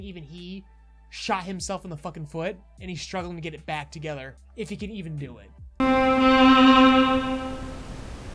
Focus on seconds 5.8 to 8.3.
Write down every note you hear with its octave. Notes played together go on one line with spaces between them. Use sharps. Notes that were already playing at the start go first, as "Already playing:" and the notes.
Already playing: C4
C4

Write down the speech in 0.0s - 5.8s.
even he shot himself in the fucking foot, and he's struggling to get it back together if he can even do it.